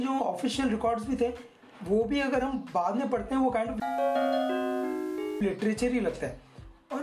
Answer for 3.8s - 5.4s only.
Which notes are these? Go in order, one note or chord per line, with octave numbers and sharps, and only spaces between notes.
C4 F5 G#5
C#5 F5
C4 D#5 F#5
D#5 F#5
F#4
D#4
G#4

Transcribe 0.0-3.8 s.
जो ऑफिशियल रिकॉर्ड्स भी थे, वो भी अगर हम बाद में पढ़ते हैं, वो काइंड ऑफ़